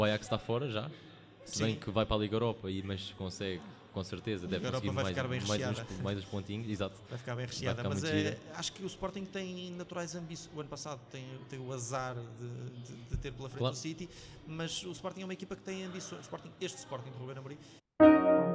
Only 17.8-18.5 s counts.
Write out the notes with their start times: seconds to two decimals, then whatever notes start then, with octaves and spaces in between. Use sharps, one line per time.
17.99 F#3 C#4 D#4 F#4 A#4 D#5
18.37 C#3 F3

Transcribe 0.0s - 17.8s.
O Ajax está fora já. Se Sim. bem que vai para a Liga Europa, e, mas consegue, com certeza, deve Europa conseguir vai mais, ficar bem mais, recheada. uns, mais uns pontinhos. Exato. Vai ficar bem recheada, ficar mas é, acho que o Sporting tem naturais ambições. O ano passado tem, tem o azar de, de- de ter pela frente Claro. o City, mas o Sporting é uma equipa que tem ambições. Sporting, este Sporting de Ruben Amorim